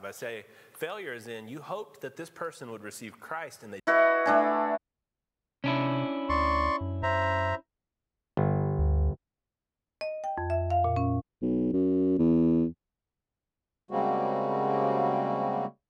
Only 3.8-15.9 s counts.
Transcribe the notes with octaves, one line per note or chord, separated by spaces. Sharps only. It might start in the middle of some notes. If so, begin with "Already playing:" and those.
E4 F#4 B4 D#5
A3 D4 G#5
C3 C#4 D4 E4
D2 D5 C6 C#6
F#2
F#2 C5 E5 A#5
G1
D2
D#5
G5
F2
E5
F5
A#2
C#4
B1
F#2
E2
C#3 G3 G#3 A#3 C4 F#4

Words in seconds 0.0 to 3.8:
I say failure is in you hoped that this person would receive Christ and they